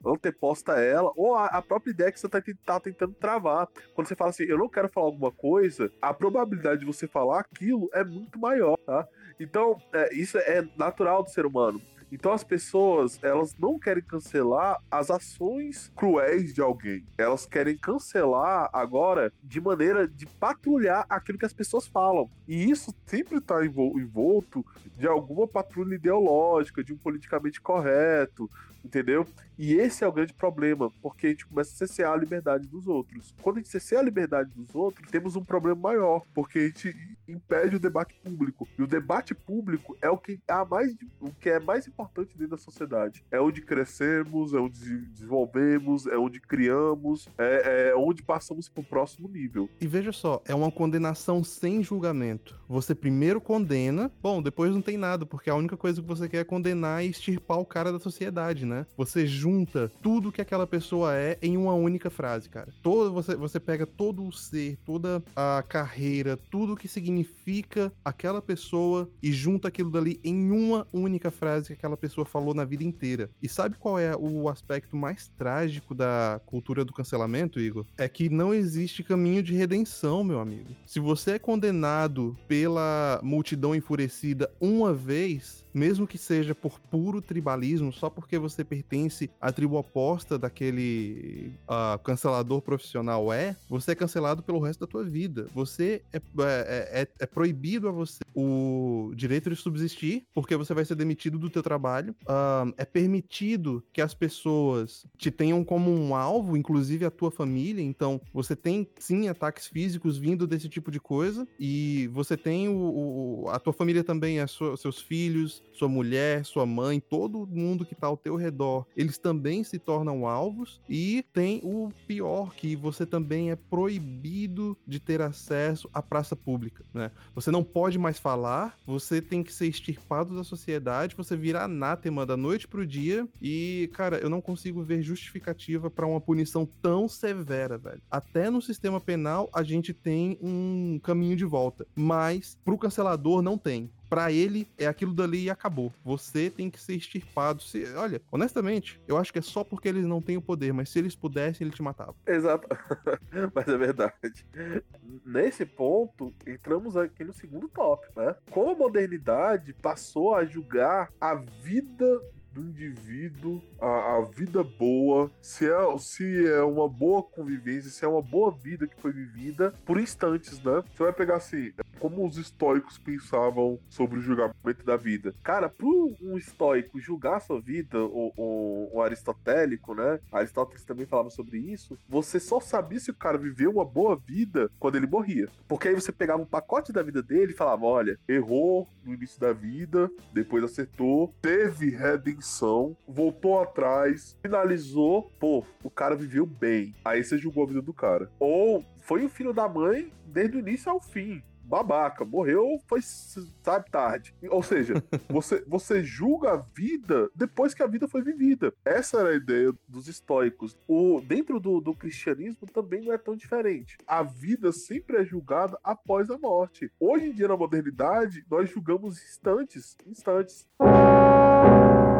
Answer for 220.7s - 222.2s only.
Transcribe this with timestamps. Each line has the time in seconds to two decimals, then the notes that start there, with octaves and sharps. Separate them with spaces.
220.82 C#2 B2 G3 B3 C#4
221.62 C#2 B2 G3 B3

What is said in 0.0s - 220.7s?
anteposta a ela, ou a, a própria ideia que você tá, tá, tentando travar. Quando você fala assim, eu não quero falar alguma coisa, a probabilidade de você falar aquilo é muito maior, tá? Então, é, isso é natural do ser humano. Então as pessoas, elas não querem cancelar as ações cruéis de alguém. Elas querem cancelar agora de maneira de patrulhar aquilo que as pessoas falam. E isso sempre está envolto de alguma patrulha ideológica, de um politicamente correto, entendeu? E esse é o grande problema, porque a gente começa a cessear a liberdade dos outros. Quando a gente cesseia a liberdade dos outros, temos um problema maior, porque a gente impede o debate público. E o debate público é o que, é mais, o que é mais importante dentro da sociedade. É onde crescemos, é onde desenvolvemos, é onde criamos, é, é onde passamos para o próximo nível. E veja só, é uma condenação sem julgamento. Você primeiro condena, bom, depois não tem nada, porque a única coisa que você quer é condenar e extirpar o cara da sociedade, né? Você junta tudo que aquela pessoa é em uma única frase, cara. Todo, você, você pega todo o ser, toda a carreira, tudo que significa aquela pessoa e junta aquilo dali em uma única frase que aquela pessoa falou na vida inteira. E sabe qual é o aspecto mais trágico da cultura do cancelamento, Igor? É que não existe caminho de redenção, meu amigo. Se você é condenado pela multidão enfurecida uma vez, mesmo que seja por puro tribalismo, só porque você pertence à tribo oposta daquele uh, cancelador profissional é, você é cancelado pelo resto da tua vida. Você é, é, é, é, proibido a você o direito de subsistir, porque você vai ser demitido do teu trabalho. Uh, é permitido que as pessoas te tenham como um alvo, inclusive a tua família. Então, você tem sim ataques físicos vindo desse tipo de coisa, e você tem o, o a tua família também, é seus filhos, sua mulher, sua mãe, todo mundo que está ao teu redor, eles também se tornam alvos. E tem o pior, que você também é proibido de ter acesso à praça pública, né? Você não pode mais falar, você tem que ser extirpado da sociedade, você vira anátema da noite pro dia. E, cara, eu não consigo ver justificativa para uma punição tão severa, velho. Até no sistema penal a gente tem um caminho de volta, mas pro cancelador não tem para ele é aquilo dali e acabou. Você tem que ser extirpado. Se, olha, honestamente, eu acho que é só porque eles não têm o poder, mas se eles pudessem, ele te matava. Exato. mas é verdade. Nesse ponto, entramos aqui no segundo top, né? Como a modernidade passou a julgar a vida do indivíduo, a, a, vida boa, se é, se é uma boa convivência, se é uma boa vida que foi vivida por instantes, né? Você vai pegar assim, como os estoicos pensavam sobre o julgamento da vida. Cara, para um estoico julgar a sua vida, o, o, o, aristotélico, né? Aristóteles também falava sobre isso. Você só sabia se o cara viveu uma boa vida quando ele morria. Porque aí você pegava um pacote da vida dele e falava: olha, errou no início da vida, depois acertou, teve redenção voltou atrás, finalizou, pô, o cara viveu bem. Aí você julgou a vida do cara. Ou foi o filho da mãe desde o início ao fim babaca, morreu, foi, sabe, tarde. Ou seja, você, você julga a vida depois que a vida foi vivida. Essa era a ideia dos estoicos. O, dentro do, do cristianismo também não é tão diferente. A vida sempre é julgada após a morte. Hoje em dia, na modernidade, nós julgamos instantes, instantes.